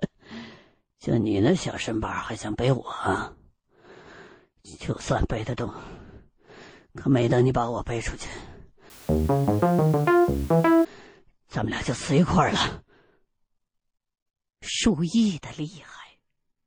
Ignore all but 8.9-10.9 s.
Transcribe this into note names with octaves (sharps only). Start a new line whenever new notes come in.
D#2
C#3
G#2
F3
D#3
D3
F4
C#2
E3
E4